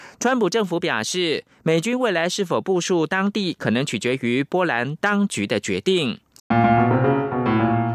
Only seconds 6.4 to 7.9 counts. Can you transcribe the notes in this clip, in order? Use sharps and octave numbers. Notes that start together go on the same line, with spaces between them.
A#2
A#2
B2
C3
C#3
B2
A2
A#2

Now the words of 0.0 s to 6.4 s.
川普政府表示，美军未来是否部署当地，可能取决于波兰当局的决定。